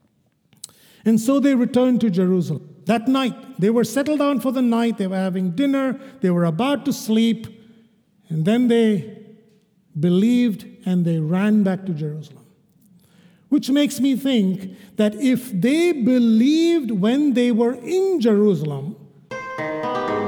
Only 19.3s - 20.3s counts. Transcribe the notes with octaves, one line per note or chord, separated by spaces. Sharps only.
C5
D#3
B3
G4
G#2